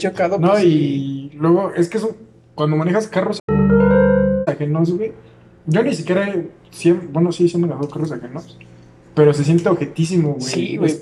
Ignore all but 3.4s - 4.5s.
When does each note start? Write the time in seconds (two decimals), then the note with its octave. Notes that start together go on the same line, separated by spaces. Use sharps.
3.48 D2 D3 G3 A4
3.59 A4
3.70 A#4
3.80 B4
3.91 C5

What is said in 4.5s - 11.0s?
ajenos, güey. Yo ni siquiera. he- siem- bueno, sí, sí he manejado carros ajenos. Pero se siente objetísimo, güey. Sí, güey.